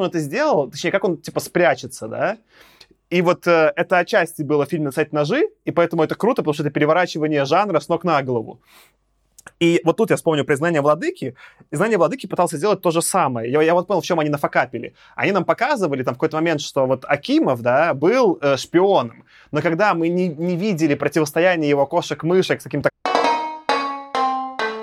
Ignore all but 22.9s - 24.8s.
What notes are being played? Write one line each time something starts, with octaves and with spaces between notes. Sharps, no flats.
F#4
E4
D#4
C#4
C4
A3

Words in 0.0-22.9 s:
он это сделал, точнее, как он, типа, спрячется, да? И вот э, это отчасти было в фильме «Достать ножи», и поэтому это круто, потому что это переворачивание жанра с ног на голову. И вот тут я вспомню признание владыки. И знание владыки пытался сделать то же самое. Я, я вот понял, в чем они нафакапили. Они нам показывали там в какой-то момент, что вот Акимов, да, был э, шпионом. Но когда мы не, не видели противостояние его кошек-мышек с каким-то